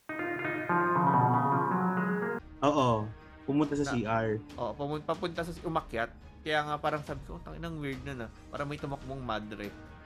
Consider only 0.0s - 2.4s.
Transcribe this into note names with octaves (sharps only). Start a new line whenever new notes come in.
D#4
F4
F4
D#4
F3
C#3
C#3
B2
C#3
F3
F#3
G#3
A#3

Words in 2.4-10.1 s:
Oo. Pumunta sa Na- CR. O, papunta, papunta sa umakyat. Kaya nga parang sabi ko, tangin ang weird na na. Parang may tumakbong madre.